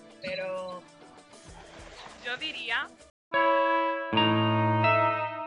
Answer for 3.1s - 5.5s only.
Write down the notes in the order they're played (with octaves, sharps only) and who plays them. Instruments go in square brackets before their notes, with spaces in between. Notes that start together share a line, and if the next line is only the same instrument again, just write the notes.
[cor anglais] E4 [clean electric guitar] C#5
[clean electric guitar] A2 A#5 [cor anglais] D#4
[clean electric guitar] E5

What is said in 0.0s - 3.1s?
pero. Yo diría,